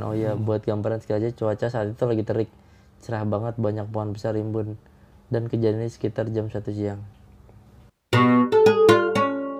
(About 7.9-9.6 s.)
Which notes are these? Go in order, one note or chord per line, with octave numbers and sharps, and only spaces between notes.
B2
A4
G#4
F4
C#4